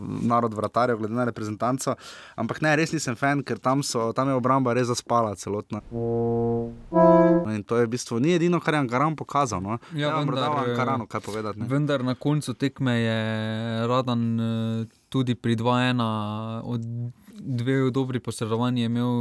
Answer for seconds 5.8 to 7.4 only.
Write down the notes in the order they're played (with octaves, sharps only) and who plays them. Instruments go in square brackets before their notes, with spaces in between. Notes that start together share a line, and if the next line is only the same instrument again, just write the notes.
[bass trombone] A#2
[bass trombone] F3 [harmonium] E4